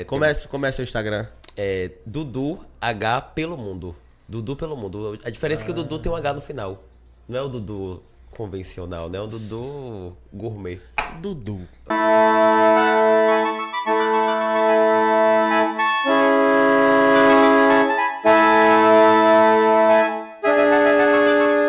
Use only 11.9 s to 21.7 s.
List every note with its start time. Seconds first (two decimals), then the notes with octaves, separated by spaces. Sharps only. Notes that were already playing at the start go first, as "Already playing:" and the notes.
Already playing: A3 E4 A4
12.76 F#5 A5
13.28 C#6
13.31 G#5 B5
13.45 A5 C#6
13.58 C#6 E6
13.73 B5 D6
13.86 A3 E4 A4 A5 C#6
13.99 D6 F#6
14.13 C#6 E6
14.27 D6 F#6
14.41 C#6 E6
14.54 A5 C#6
14.68 G#5 B5
15.51 G#5 B5
15.79 A5 C#6
16.05 C#4 E4 G#4
17.15 D6 F#6
17.29 C#6 E6
17.42 B5 D6
17.69 A5 C#6
17.89 A5
17.98 G#5 B5
18.25 A3 E4 A4 E5 G#5
19.89 E5 G#5
20.44 D4 G#4 E5 G#5
20.57 E5 G#5
20.71 F#5 A5
20.85 E5 G#5
20.98 F#5 A5
21.13 C#6 E6
21.26 D6 F#6
21.40 C#6 E6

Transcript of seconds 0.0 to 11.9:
É, Começa, começa o Instagram. É, Dudu H pelo mundo. Dudu pelo mundo. A diferença é que o Dudu tem um H no final. Não é o Dudu convencional, né? É o Dudu gourmet. Dudu.